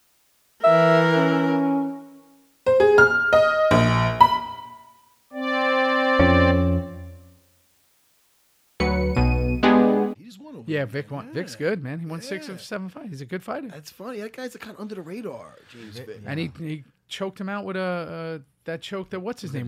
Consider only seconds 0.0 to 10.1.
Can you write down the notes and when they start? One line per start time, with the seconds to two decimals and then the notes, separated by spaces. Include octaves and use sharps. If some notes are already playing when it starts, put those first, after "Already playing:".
0.64 E3 A#4 E5
1.16 C#4
2.66 C5
2.80 G#4
2.98 F6
3.33 D#5
3.71 A#1
4.21 B5
5.33 C4 D5
6.19 F2 C#4
8.80 D2 F#3 B4 C#7
9.15 B1 B2 D#7
9.63 G#3 B3 D4 G4 G#4